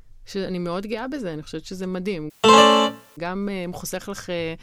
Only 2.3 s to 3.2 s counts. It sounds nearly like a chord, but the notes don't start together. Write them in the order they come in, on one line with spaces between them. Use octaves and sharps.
A3 C5 C#4 D5